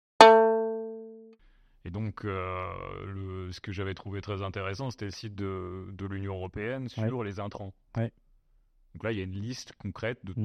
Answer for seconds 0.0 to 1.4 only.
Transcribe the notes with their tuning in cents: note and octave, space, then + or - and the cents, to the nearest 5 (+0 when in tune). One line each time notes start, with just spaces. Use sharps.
A3 +25